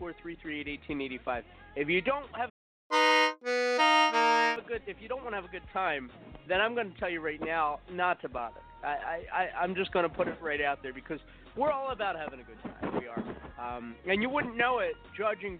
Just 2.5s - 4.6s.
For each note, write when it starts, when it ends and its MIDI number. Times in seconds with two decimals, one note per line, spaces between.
2.92 3.26 63
2.92 3.26 71
2.92 3.26 84
3.44 3.77 59
3.79 4.06 63
3.79 4.06 77
4.12 4.52 58
4.12 4.52 63
4.12 4.52 70